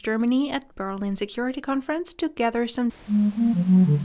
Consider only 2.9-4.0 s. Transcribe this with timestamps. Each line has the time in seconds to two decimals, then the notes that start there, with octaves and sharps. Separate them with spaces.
3.08 G#3
3.36 A#3
3.55 F3
3.65 F#3
3.86 D3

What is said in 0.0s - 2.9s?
Germany at Berlin Security Conference to gather some